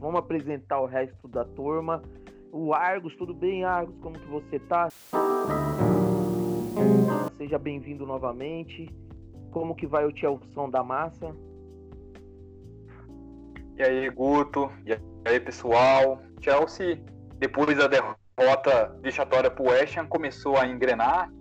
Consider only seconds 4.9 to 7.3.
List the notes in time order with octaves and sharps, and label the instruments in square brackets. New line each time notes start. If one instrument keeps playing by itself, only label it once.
[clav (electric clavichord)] B3 D#4 E4 G4 A4 D#5
D2 E4 D#5 E5
A#1 D#2 A#2 F#3
C3 F#3 G#3
D4 D#4 C5